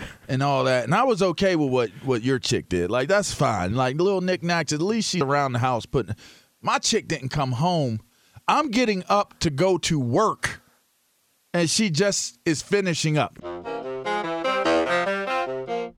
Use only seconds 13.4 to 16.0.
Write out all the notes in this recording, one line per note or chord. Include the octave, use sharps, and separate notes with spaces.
F2
C3 E3 A#3 C#4
C3
F3 G#3
E3
G3 C4
E2
C3 F3
G3
C4 F4
C3
F3 A#3